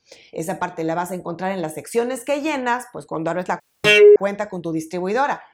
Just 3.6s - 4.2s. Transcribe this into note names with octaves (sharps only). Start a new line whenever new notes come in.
G#3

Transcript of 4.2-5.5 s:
cuenta con tu distribuidora.